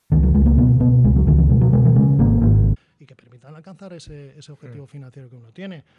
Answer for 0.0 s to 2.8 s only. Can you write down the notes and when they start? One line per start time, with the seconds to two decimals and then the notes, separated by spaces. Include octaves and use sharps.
0.12 C#2 D#3
0.23 F#3
0.35 C#2 G#3
0.46 A#3
0.57 B2 B3
0.80 B2 B3
1.04 C#2 G#3
1.16 F#3
1.27 C#2 D#3
1.38 E3
1.49 B2 G#3
1.61 F#3
1.73 B2 G#3
1.85 E3
1.95 C#3 G#3
2.19 G#1 A#3
2.41 G#1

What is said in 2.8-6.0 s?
y que permitan alcanzar ese, ese objetivo financiero que uno tiene.